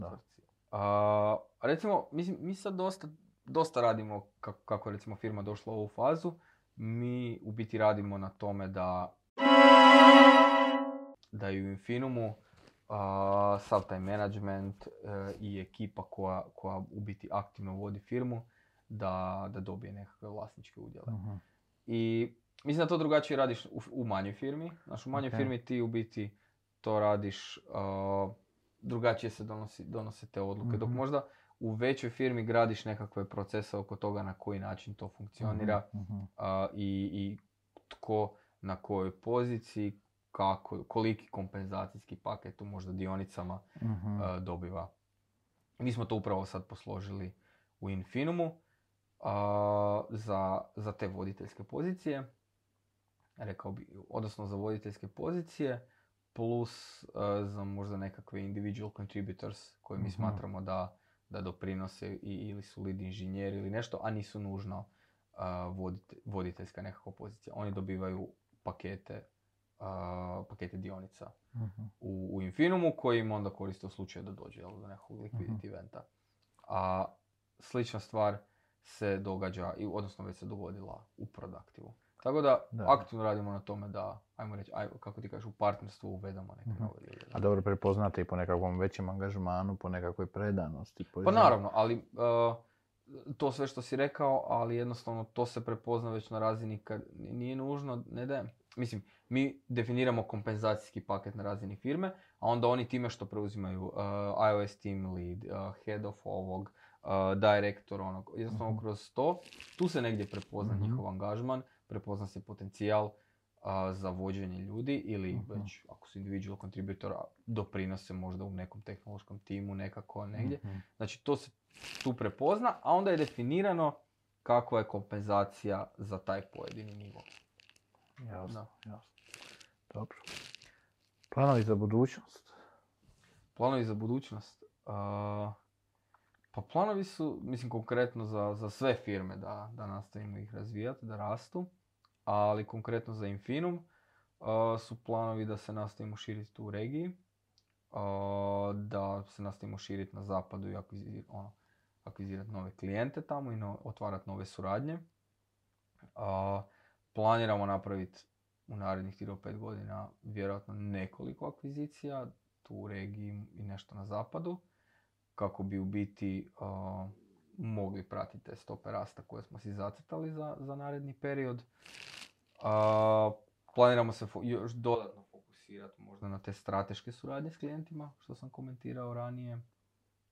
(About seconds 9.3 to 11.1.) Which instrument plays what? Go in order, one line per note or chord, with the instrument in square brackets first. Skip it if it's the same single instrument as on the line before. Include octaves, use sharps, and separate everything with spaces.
[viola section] C4 C#4 E5 B5